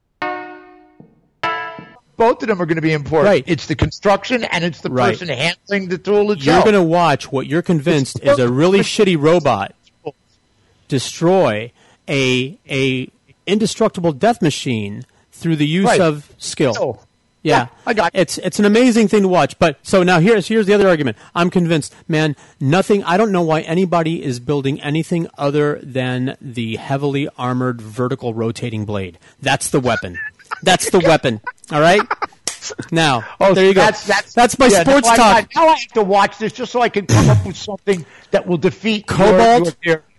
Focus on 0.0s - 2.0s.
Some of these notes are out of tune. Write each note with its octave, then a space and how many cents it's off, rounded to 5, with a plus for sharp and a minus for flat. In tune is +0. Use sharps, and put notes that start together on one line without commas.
D#4 -25 F#4 -30
E4 +0 A4 +0 F5 +40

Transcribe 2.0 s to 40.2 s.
both of them are going to be important. Right. It's the construction and it's the Right. person handling the tool of job. you're going to watch what you're convinced is a really shitty robot destroy a a indestructible death machine through the use Right. of skill. Yeah, Yeah, I got it. it's it's an amazing thing to watch. But so now here's here's the other argument. I'm convinced, man. Nothing. I don't know why anybody is building anything other than the heavily armored vertical rotating blade. That's the weapon. That's the weapon. All right. Now, Oh, there you go. That's that's, my yeah, sports now I- talk. now I have to watch this just so I can come up with something that will defeat Cobalt. your theory.